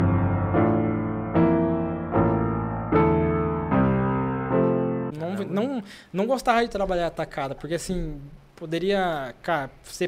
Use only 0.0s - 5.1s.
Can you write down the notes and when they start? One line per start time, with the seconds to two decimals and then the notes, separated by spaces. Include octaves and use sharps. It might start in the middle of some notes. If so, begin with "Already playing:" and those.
Already playing: G1 F2 C3 E3
0.54 A2 E3 A3 D4 F4
1.34 F2 E3 A#3 E4
2.12 A1 A2 E3 A#3 F4
2.92 E2 D3 A3 E4 A4
3.71 C2 C3 G3
4.50 C3 F3 A3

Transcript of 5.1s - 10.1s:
não, Caramba. não, não gostava de trabalhar atacado, porque assim, poderia, cara, ser